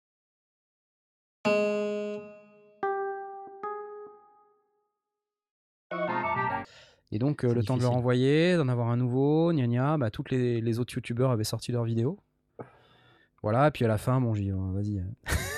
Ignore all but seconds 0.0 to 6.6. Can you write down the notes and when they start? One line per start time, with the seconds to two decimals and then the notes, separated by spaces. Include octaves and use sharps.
1.45 G#3
2.83 G4
3.63 G#4
5.91 F3 E4 D#5 F#5 C#6 E6
6.08 B2 G#3 A3 C4 D#4 F4 A5 A#5
6.23 F#2 E5 C#6 D6
6.36 B1 A2 G4
6.48 G1 A#3 C#4 G5